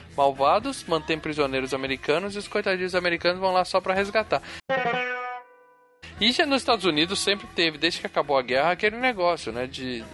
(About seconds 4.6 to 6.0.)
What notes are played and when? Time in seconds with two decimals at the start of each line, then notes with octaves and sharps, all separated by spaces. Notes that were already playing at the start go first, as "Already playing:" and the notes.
4.70 C4
4.77 B3
4.85 A#3
4.93 B3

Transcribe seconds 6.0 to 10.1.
Já nos Estados Unidos sempre teve, desde que acabou a guerra, aquele negócio, né, de